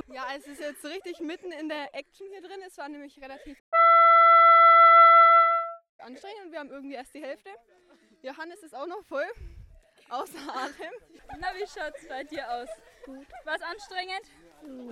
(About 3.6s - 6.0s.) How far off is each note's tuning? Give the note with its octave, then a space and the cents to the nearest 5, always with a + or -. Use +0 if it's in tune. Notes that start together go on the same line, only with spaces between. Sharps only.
E5 +30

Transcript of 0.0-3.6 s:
Ja, es ist jetzt richtig mitten in der Action hier drin. Es war nämlich relativ